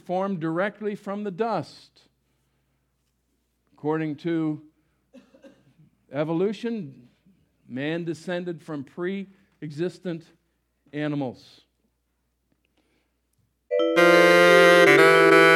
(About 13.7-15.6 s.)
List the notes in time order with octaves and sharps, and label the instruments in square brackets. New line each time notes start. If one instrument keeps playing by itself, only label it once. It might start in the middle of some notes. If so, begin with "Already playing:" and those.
Already playing: [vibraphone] B4 D5 E5
E4
[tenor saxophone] F3 [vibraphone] F4
[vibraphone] A4
A4
A4
G4
E4
G4
F4
[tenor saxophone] D3
[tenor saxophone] E3 [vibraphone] G4
[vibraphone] E4
[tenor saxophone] E3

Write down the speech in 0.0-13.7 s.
formed directly from the dust. According to evolution, man descended from pre existent animals.